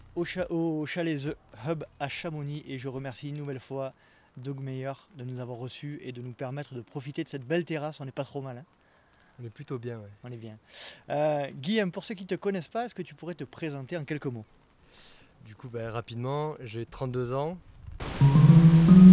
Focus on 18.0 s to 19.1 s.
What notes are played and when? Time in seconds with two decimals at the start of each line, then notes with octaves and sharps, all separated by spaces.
18.21 C#3
18.35 D#3
18.49 E3
18.89 F#3